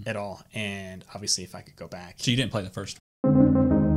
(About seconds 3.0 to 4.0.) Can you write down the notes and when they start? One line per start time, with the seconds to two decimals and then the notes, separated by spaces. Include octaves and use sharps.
3.24 F2 D3 G#3 C4
3.35 C4
3.40 D4
3.55 C4
3.71 D#2 D#3 G#3 D#4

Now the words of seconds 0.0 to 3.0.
at all, and obviously, if I could go back, So you didn't play the first